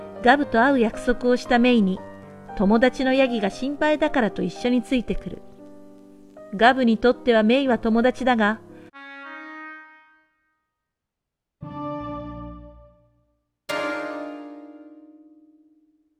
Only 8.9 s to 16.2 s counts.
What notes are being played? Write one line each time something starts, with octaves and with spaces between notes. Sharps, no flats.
C#4
D#4
C#3 E3 C4 D4 D5
A#1
D4 D#4 F4 G#4 A#4 D5